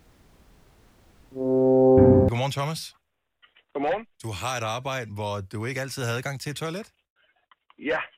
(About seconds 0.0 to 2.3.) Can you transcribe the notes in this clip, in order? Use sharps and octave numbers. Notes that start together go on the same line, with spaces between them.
C3
G2 B2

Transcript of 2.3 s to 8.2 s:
Godmorgen, Thomas. Godmorgen. Du har et arbejde, hvor du ikke altid har adgang til et toilet. Ja,